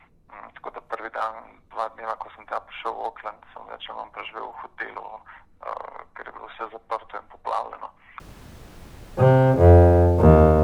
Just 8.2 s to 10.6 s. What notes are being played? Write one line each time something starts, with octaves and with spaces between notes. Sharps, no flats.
C3
F2
D#2